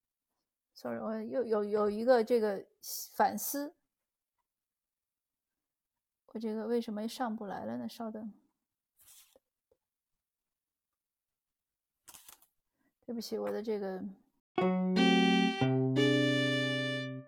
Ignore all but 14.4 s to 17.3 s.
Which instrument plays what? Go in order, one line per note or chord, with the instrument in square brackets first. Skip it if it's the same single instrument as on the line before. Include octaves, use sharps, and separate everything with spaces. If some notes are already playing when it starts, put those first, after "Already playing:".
[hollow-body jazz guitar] F#3 F#4
[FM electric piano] A3 C4 [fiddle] G4
[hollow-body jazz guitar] C3 [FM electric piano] G4
[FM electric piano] D4 G#4 [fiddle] D5